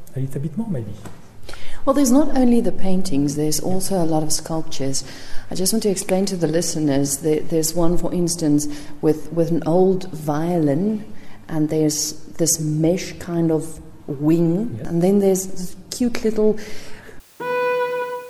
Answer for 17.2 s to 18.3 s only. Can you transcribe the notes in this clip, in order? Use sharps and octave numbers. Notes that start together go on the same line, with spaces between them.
B4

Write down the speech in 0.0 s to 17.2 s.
a little bit more, maybe. Well, there's not only the paintings, there's also a lot of sculptures. I just want to explain to the listeners there, there's one, for instance, with, with an old violin, and there's this mesh kind of wing, and then there's this cute little